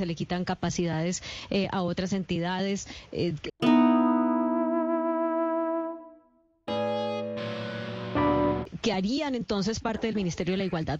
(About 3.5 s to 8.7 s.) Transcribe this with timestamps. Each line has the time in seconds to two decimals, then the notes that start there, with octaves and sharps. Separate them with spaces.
3.62 B3 D#4 E4
6.68 A2 G#4 B4 D5
7.37 A#2 F#3
8.15 D1 D2 B2 D4 D5 B5